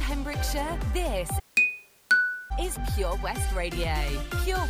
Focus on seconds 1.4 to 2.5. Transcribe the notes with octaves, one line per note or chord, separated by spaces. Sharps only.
D#7
F#6